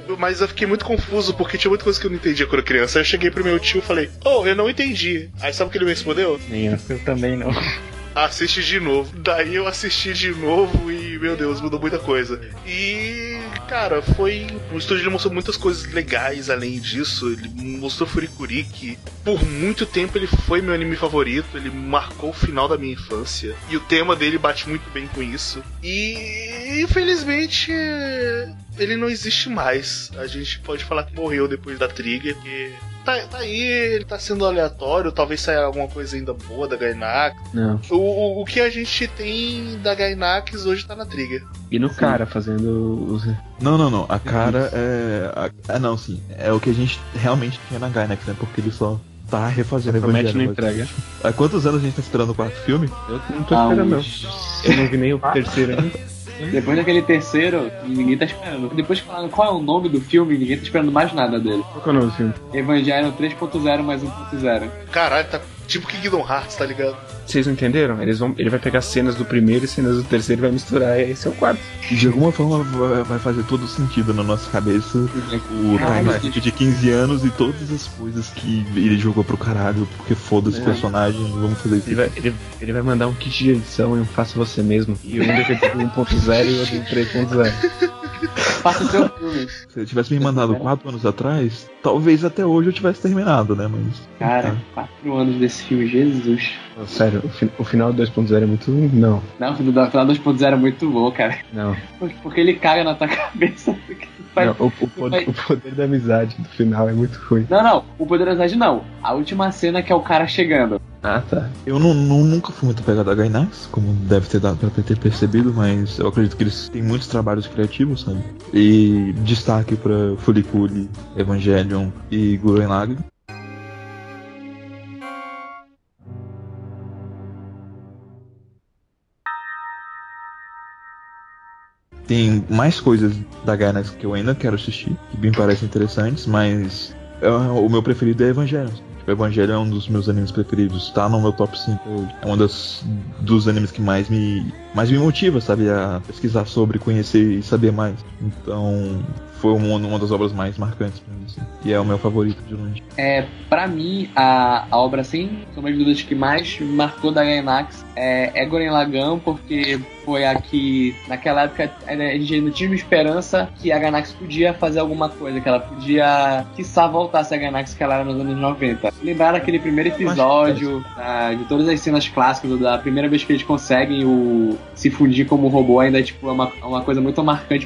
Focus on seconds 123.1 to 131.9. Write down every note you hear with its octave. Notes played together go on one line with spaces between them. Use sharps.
G#2 C#4 G4 C7 D#7
C4 F5 C#6
G2 B2
A#5 D#6 E6 G6 A6 A#6